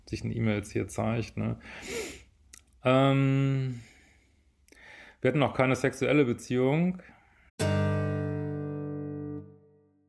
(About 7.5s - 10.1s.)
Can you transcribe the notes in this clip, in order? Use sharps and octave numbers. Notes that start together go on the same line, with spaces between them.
G2 D3 D4 D#4 A#5